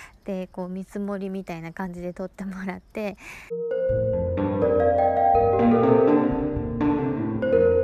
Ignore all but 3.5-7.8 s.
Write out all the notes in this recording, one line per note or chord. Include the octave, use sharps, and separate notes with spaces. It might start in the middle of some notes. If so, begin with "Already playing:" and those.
Already playing: F3 A#4
C5
A2
F2
G2
F2 A#4 D5
D5 F5
D#5 G5
D5 F5
G2 A#4
G4
A#2
A4
C3
A#4
D3
D3
A#2
D3
C3
A2
G2
C5
F2 A#4